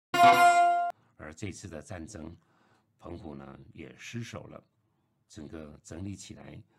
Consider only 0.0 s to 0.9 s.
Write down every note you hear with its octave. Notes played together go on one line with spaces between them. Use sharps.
F4
B2
F4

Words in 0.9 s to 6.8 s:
而这次的战争，澎湖呢也失守了。整个整理起来，